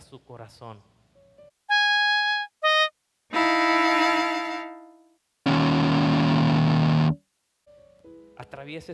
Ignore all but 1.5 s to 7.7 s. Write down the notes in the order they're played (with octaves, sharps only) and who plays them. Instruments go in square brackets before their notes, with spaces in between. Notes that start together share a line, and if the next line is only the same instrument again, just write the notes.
[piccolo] G#5
D#5
[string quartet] D#4 E4 F5 A5
[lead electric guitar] D#2 C#4